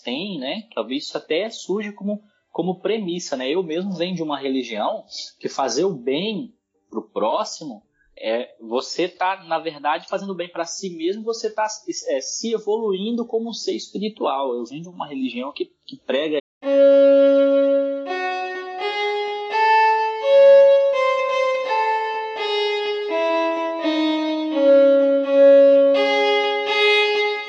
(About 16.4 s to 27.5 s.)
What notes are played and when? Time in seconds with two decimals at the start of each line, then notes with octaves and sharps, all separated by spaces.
16.64 C#4
18.07 F#4
18.79 G#4
19.51 A4
20.22 C#5
20.94 C5
21.30 C5
21.66 A4
22.36 G#4
23.09 E4
23.80 D#4
24.52 C#4
25.24 C#4
25.95 G#4
26.67 G#4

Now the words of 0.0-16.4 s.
têm, né? Talvez isso até surge como, como premissa, né? Eu mesmo venho de uma religião que fazer o bem pro próximo é você tá na verdade fazendo bem para si mesmo você tá é, se evoluindo como um ser espiritual eu venho de uma religião que, que prega